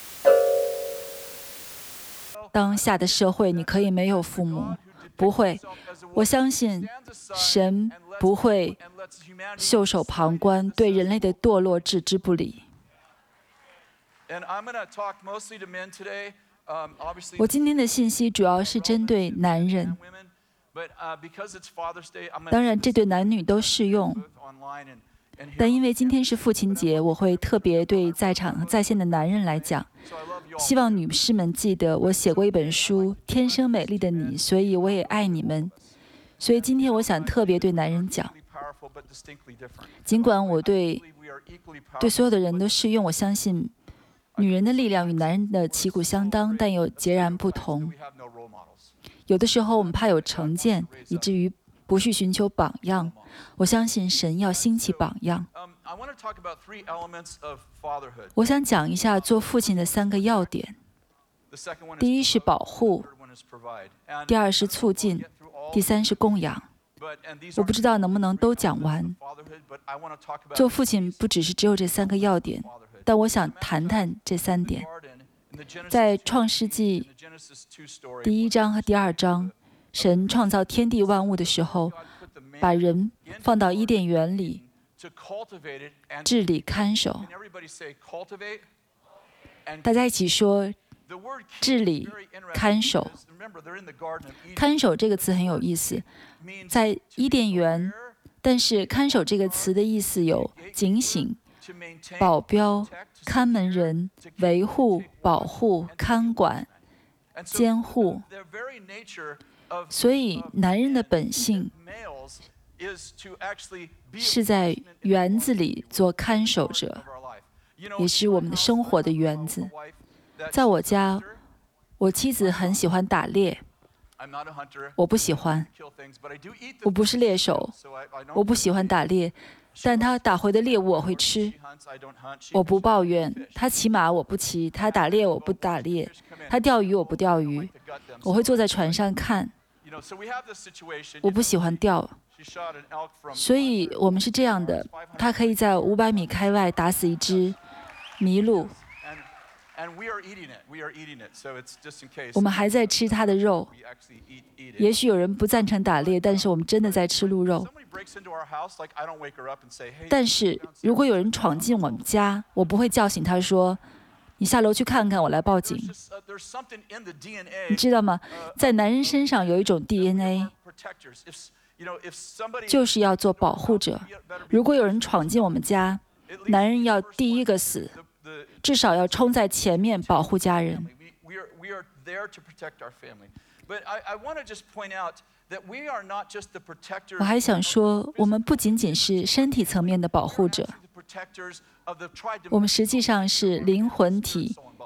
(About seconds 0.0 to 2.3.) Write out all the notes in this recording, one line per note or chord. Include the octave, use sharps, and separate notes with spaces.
G#4 A#4 C5 C#5 D#5 F5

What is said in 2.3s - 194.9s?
当下的社会你可以没有父母，不会。我相信神不会袖手旁观，对人类的堕落置之不理。我今天的信息主要是针对男人。当然，这对男女都适用。但因为今天是父亲节，我会特别对在场在线的男人来讲。希望女士们记得，我写过一本书《天生美丽的你》，所以我也爱你们。所以今天我想特别对男人讲。尽管我对对所有的人都适用，我相信女人的力量与男人的旗鼓相当，但又截然不同。有的时候我们怕有成见，以至于不去寻求榜样。我相信神要兴起榜样。我想讲一下做父亲的三个要点。第一是保护，第二是促进，第三是供养。我不知道能不能都讲完。做父亲不只是只有这三个要点，但我想谈谈这三点。在创世纪第一章和第二章，神创造天地万物的时候，把人放到伊甸园里治理看守。大家一起说：治理看守。看守这个词很有意思，在伊甸园，但是看守这个词的意思有警醒。保镖、看门人、维护、保护、看管、监护，所以男人的本性是在园子里做看守者，也是我们的生活的园子。在我家，我妻子很喜欢打猎，我不喜欢，我不是猎手，我不喜欢打猎。但他打回的猎物我会吃，我不抱怨。他骑马我不骑，他打猎我不打猎，他钓鱼我不钓鱼。我会坐在船上看，我不喜欢钓。所以我们是这样的：他可以在五百米开外打死一只麋鹿，我们还在吃它的肉。也许有人不赞成打猎，但是我们真的在吃鹿肉。但是如果有人闯进我们家，我不会叫醒他说：“你下楼去看看，我来报警。”你知道吗？在男人身上有一种 DNA，就是要做保护者。如果有人闯进我们家，男人要第一个死。至少要冲在前面保护家人。我还想说，我们不仅仅是身体层面的保护者，我们实际上是灵魂体